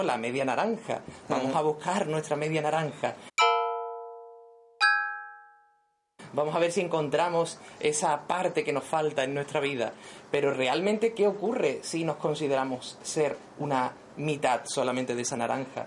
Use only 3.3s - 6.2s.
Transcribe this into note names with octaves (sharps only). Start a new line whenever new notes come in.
A#4 F5 A5 B5 E6 D7
G#5 E6 G6 G#6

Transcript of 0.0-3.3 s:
La media naranja. Vamos a buscar nuestra media naranja.